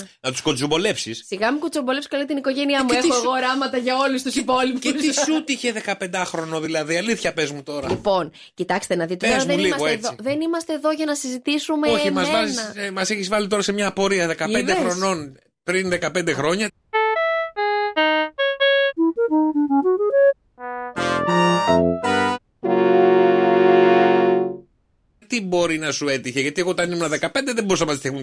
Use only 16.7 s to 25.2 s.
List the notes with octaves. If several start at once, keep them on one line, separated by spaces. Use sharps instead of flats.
A4
E5
G#4
D#4
C#5
C#5
E4
A#4
D#4
D4
C#4
F#4
G#4
C#5
B3
F1 F3 D5
G#2 F3 A#5
F2 E5
G2 B3 A#4 B4
C#3 F#3 A#3 F4 F#4